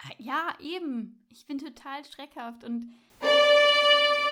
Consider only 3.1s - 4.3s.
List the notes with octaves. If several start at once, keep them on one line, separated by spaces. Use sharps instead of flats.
D5